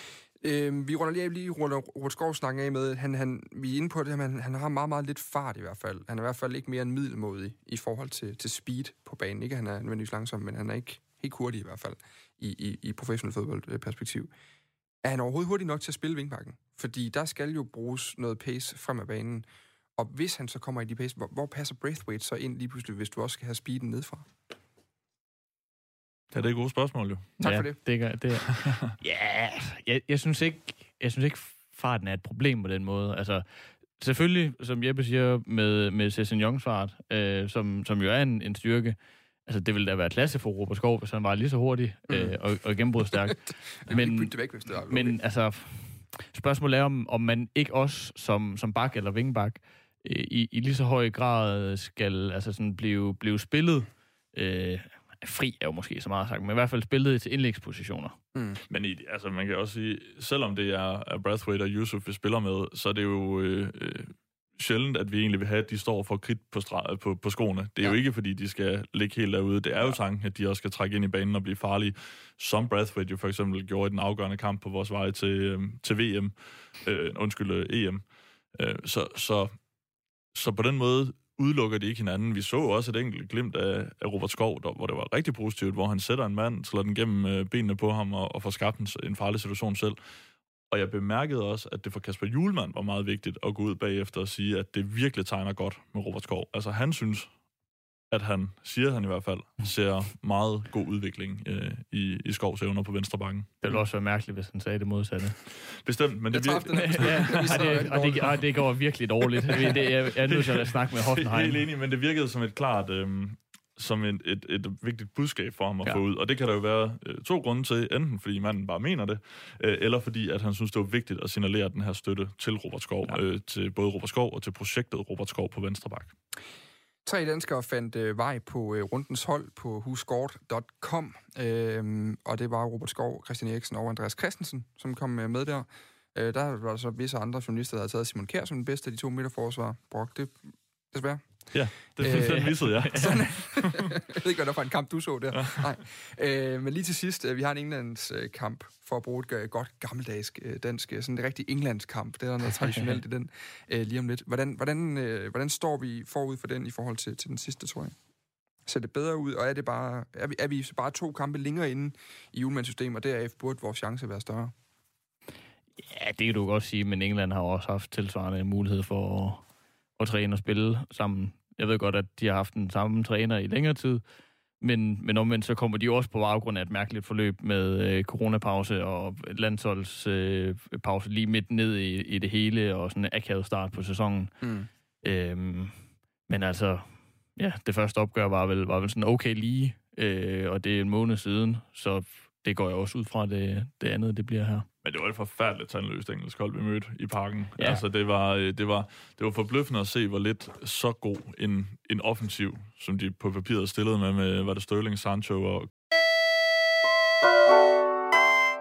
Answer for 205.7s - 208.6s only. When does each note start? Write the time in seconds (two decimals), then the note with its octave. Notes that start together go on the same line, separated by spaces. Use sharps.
205.92 E5
206.84 C6
207.22 F4 B4 D5
207.47 C4 F#4 A4
208.12 E5 G5 C6